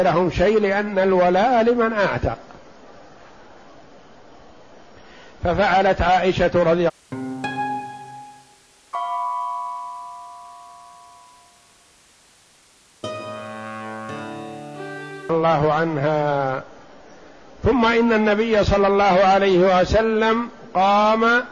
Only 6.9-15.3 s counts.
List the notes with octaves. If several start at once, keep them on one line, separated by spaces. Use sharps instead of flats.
C3
G#5
F5 B5 C#6 D6
A2 B4 D#5
D3
G4